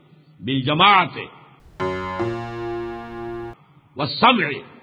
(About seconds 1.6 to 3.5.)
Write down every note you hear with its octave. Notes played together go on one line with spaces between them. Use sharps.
F#2
A#2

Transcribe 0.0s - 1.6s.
بل جماعت